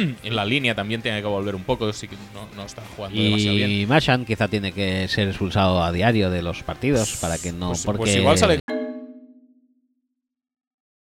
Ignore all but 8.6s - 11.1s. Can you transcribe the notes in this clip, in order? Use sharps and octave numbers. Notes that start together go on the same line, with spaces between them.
B3 C4 D#4 A4 D#5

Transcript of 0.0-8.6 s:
en la línea también tiene que volver un poco. Sí que no, no está jugando demasiado bien. Y quizá tiene que ser expulsado a diario de los partidos para que no. Pues, porque pues igual salen